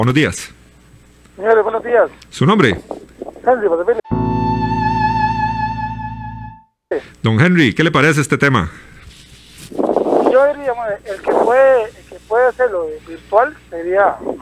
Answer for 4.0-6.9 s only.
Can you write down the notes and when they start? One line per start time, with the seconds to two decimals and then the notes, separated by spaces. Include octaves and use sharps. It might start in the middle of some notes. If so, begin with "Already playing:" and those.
4.11 A1 B2 A5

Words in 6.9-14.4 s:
Don Henry, ¿qué le parece este tema? Yo diría, el que puede, el que puede hacerlo virtual sería